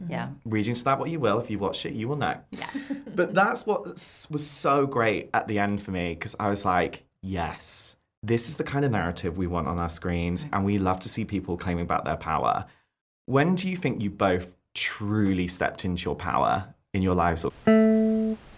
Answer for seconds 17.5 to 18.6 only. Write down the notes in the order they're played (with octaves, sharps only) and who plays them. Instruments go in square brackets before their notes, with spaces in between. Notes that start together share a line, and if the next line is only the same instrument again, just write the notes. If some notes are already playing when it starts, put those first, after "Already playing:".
[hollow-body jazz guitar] A3